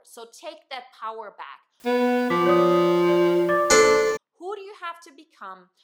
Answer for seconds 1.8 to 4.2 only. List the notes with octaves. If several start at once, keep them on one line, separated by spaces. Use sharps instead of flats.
B3
F3 D6 B6
C#5 D5 D#6
D5
D5 D6 A6
D4 A4 C5